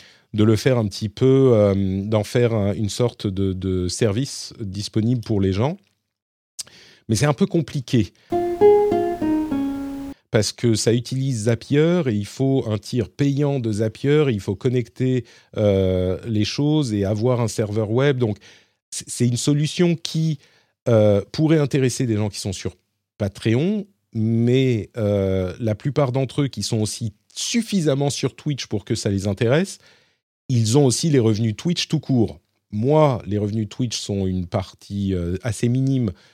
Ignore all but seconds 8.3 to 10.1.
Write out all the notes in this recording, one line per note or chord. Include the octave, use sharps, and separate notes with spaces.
F4
G#4
F4
D#4
C#4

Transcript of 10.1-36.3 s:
parce que ça utilise Zapier et il faut un tir payant de Zapier, il faut connecter euh, les choses et avoir un serveur web. Donc c'est une solution qui euh, pourrait intéresser des gens qui sont sur Patreon, mais la plupart d'entre eux qui sont aussi suffisamment sur Twitch pour que ça les intéresse, ils ont aussi les revenus Twitch tout court. Moi, les revenus Twitch sont une partie euh, assez minime